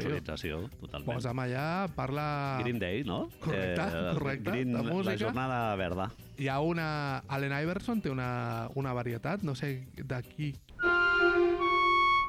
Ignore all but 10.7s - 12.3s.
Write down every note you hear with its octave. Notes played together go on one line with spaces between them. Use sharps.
F4 G4 F6
C#6